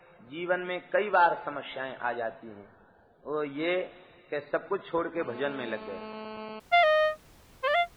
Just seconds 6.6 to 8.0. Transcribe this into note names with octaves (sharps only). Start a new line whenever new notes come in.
F5
D#5
C5
D5
F5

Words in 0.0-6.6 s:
जीवन में कई बार समस्याएँ आ जाती हैं। वो ये कि सब कुछ छोड़ के भजन में लग गए।